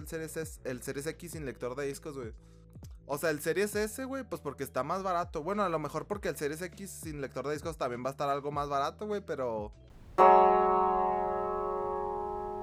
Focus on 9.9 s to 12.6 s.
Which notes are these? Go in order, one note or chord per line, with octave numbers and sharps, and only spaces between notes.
F#3 G#3 C#5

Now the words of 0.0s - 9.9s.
el Series, S, el Series X sin lector de discos, güey. O sea, el Series S, güey, pues porque está más barato. Bueno, a lo mejor porque el Series X sin lector de discos también va a estar algo más barato, güey, pero...